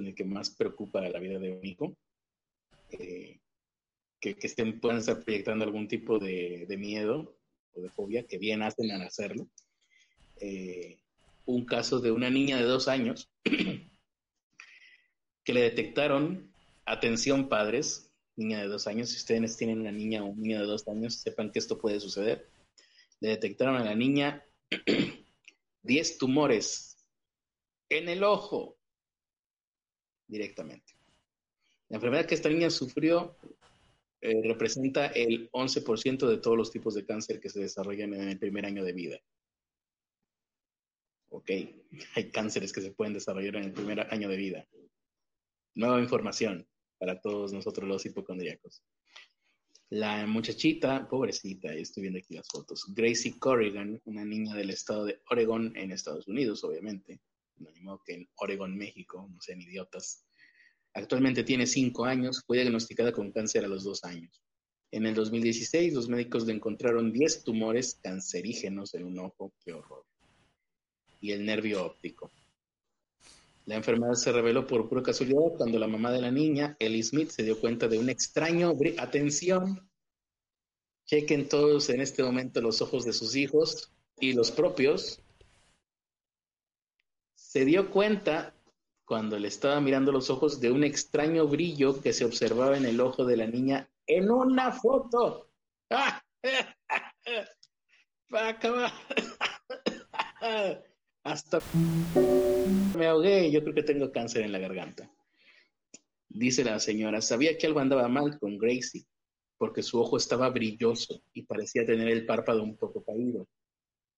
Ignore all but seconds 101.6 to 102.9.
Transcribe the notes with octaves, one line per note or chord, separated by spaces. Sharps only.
E3
C4 F#4 D5
G3